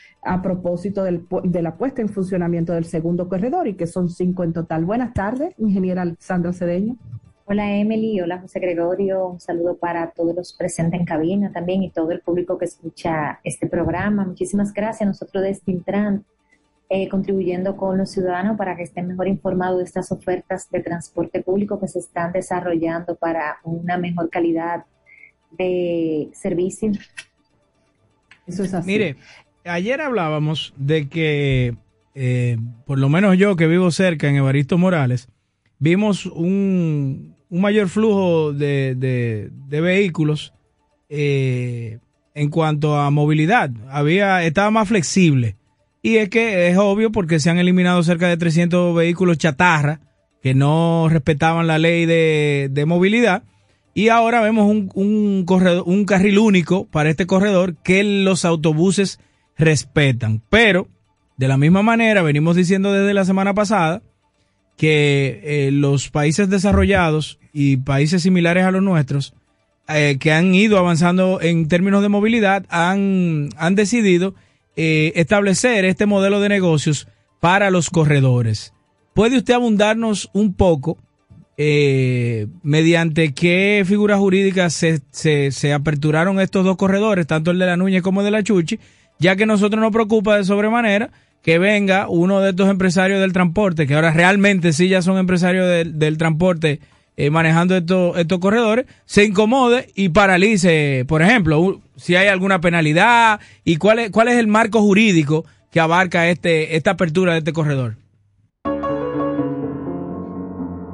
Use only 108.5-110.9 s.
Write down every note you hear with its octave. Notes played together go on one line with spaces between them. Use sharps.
D2 C#5
C#5
D3
B4
D3
C#5
C#3 B4
F1
F3
F#1
F#1
F2